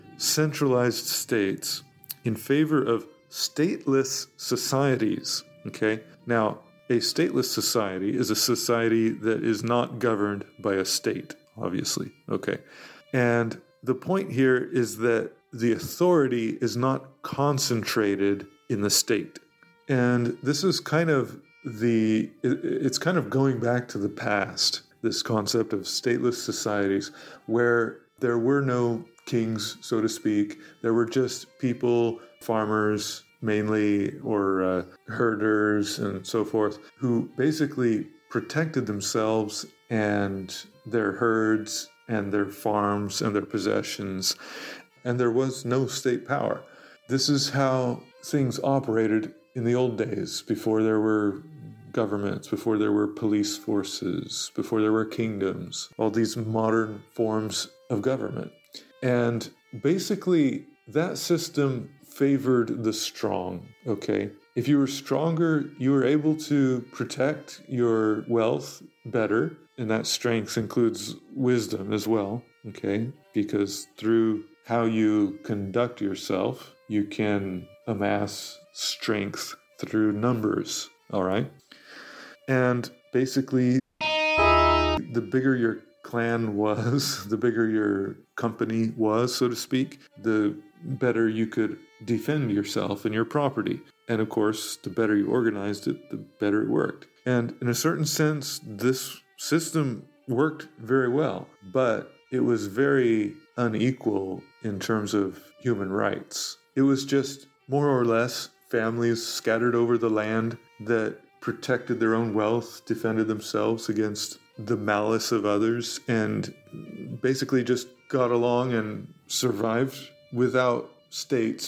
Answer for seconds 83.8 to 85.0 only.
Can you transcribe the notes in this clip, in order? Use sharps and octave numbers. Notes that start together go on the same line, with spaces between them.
D#4
D#2 E4 F4 G#4